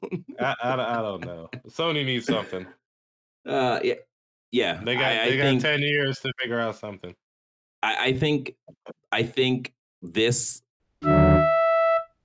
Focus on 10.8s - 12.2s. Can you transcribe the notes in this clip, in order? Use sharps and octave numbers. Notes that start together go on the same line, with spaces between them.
D#2 D3 F#3 E5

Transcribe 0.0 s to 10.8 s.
I, I, I don't know. Sony needs something. uh, yeah, yeah. They got I, I they got think, ten years to figure out something. I, I think I think this